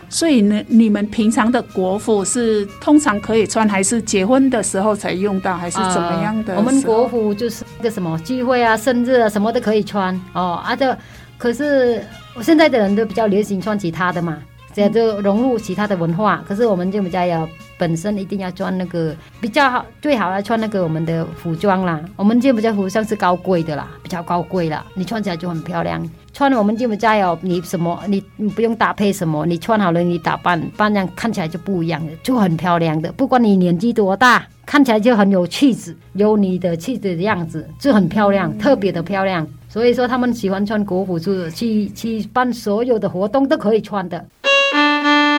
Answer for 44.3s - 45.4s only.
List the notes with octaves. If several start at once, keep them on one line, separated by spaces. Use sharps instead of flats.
C#5
D4
D4